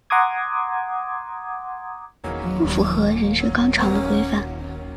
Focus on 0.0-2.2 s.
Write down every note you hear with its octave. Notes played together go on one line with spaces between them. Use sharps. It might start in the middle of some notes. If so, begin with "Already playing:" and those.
F#5 A#5 C6 D6 D#6 G#6